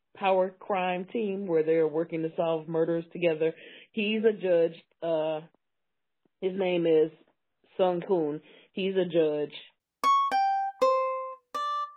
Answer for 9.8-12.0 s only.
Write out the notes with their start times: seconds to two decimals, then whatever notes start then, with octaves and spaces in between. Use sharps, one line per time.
10.04 C#6
10.31 G5
10.82 C5
11.54 D5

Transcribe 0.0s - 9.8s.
power crime team where they're working to solve murders together. He's a judge. Uh, his name is Sung Hoon. He's a judge.